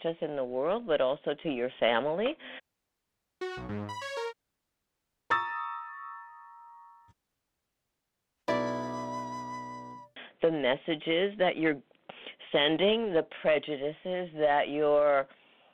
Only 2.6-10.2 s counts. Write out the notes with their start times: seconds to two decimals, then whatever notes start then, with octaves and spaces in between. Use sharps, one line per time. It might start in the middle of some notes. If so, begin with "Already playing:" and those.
3.41 F#4
3.57 B1
3.69 G#2
3.89 B5
4.01 C#5
4.17 A#4
5.30 A#5 C#6 D#6 E6 A6
8.48 B1 E4 D5 B5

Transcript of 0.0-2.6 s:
just in the world, but also to your family,